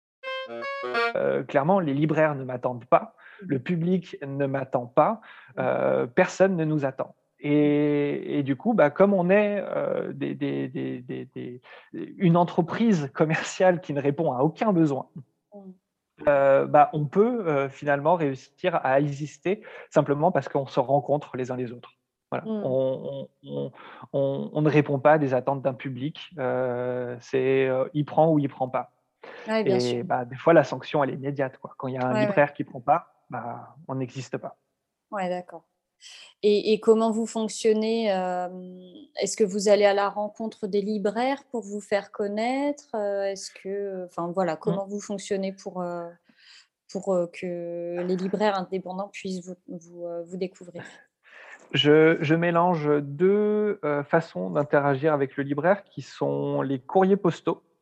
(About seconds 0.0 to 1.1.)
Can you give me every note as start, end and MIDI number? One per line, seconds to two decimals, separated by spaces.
0.24 0.42 72
0.48 0.60 46
0.62 0.79 73
0.82 0.92 47
0.93 1.06 58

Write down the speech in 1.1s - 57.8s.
clairement, les libraires ne m'attendent pas, le public ne m'attend pas, personne ne nous attend. Et, du coup, bah, comme on est euh, une entreprise commerciale qui ne répond à aucun besoin, mm. euh, bah, on peut euh, finalement réussir à exister simplement parce qu'on se rencontre les uns les autres. Mm. On, ne répond pas à des attentes d'un public. c'est il prend ou il prend pas. et bah, des fois, la sanction, elle est immédiate. Quoi. Quand il y a un libraire qui prend pas, bah, on n'existe pas. Ouais, d'accord. Et, comment vous fonctionnez euh, Est-ce que vous allez à la rencontre des libraires pour vous faire connaître euh, Est-ce que, enfin voilà, mmh. comment vous fonctionnez pour, euh, pour que les libraires indépendants puissent vous, vous, découvrir? Je, je, mélange deux façons d'interagir avec le libraire qui sont les courriers postaux.